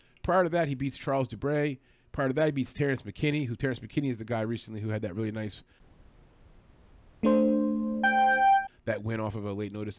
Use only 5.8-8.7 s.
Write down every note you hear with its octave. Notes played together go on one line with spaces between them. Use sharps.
A3 D4 C5
G5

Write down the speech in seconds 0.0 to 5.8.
Prior to that, he beats Charles Dubray. Prior to that, beats Terrance McKinney, who Terrance McKinney is the guy recently who had that really nice